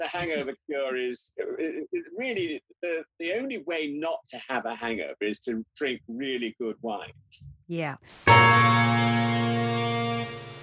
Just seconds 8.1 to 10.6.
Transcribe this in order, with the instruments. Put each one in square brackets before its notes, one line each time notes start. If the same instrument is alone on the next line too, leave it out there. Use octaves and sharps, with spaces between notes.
[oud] A#2 [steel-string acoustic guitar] C#3 A4 A#5 [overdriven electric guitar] A#3 [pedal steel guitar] C#5